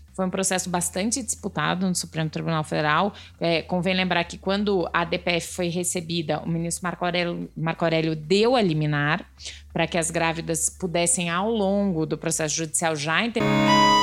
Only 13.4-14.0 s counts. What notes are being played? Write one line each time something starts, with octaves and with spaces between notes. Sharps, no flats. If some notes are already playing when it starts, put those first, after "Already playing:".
Already playing: C#3 G#3 D#4
B5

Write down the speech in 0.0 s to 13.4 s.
foi um processo bastante disputado no Supremo Tribunal Federal. É, convém lembrar que quando a DPF foi recebida, o ministro Marco Aurélio, Marco Aurélio deu a liminar para que as grávidas pudessem, ao longo do processo judicial, já